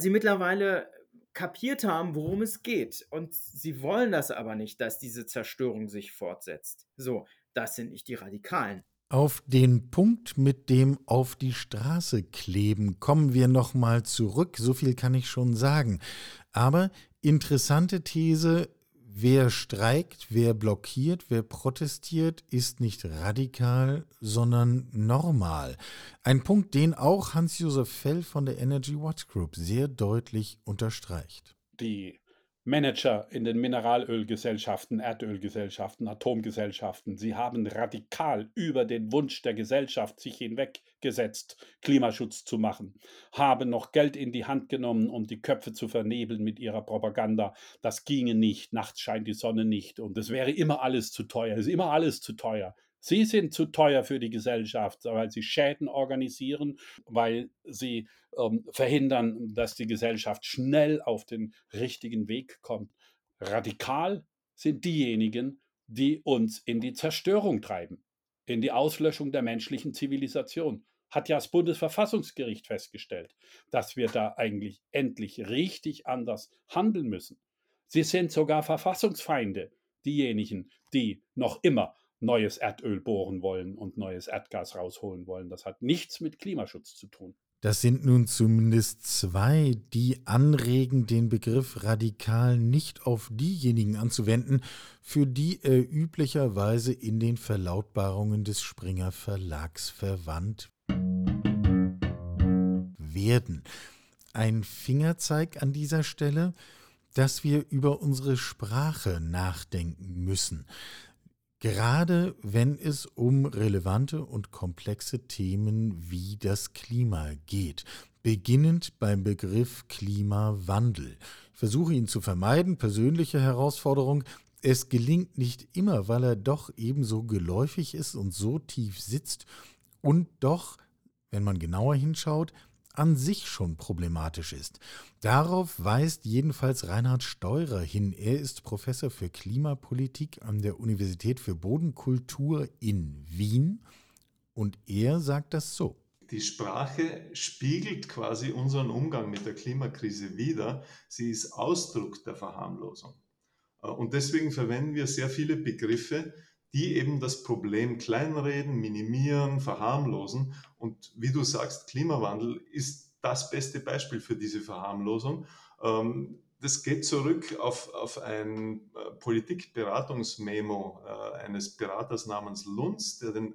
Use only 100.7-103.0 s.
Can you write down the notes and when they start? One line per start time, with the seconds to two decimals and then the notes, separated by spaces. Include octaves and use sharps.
100.89 F#2
101.27 G#2
101.45 G#2
101.64 F#2
102.02 F2
102.40 F#2